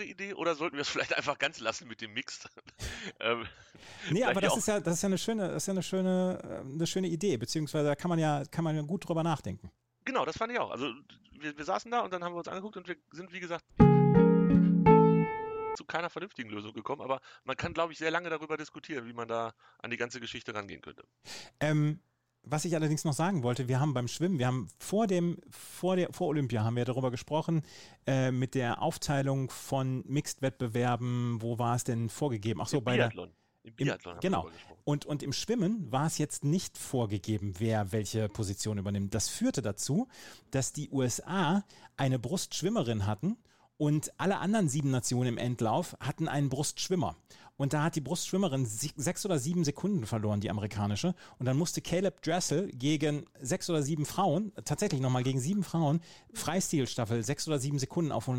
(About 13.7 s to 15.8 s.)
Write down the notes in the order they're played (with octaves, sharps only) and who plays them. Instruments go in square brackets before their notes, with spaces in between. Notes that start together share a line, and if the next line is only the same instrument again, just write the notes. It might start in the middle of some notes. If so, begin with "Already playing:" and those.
[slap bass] C#3 F3 A#3 D4 [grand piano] G#4
[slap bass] F3 G#3 C#4 [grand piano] A#4
[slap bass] F3 G#3 C#4
[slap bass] E3 A3 C#4 [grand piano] A4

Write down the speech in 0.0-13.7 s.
Idee oder sollten wir es vielleicht einfach ganz lassen mit dem Mix? ähm, Nee, aber das auch- ist ja, das ist ja eine schöne, das ist ja eine schöne, äh, eine schöne Idee, beziehungsweise da kann man ja, kann man ja gut drüber nachdenken. genau, das fand ich auch. Also wir, wir saßen da und dann haben wir uns angeguckt und wir sind, wie gesagt,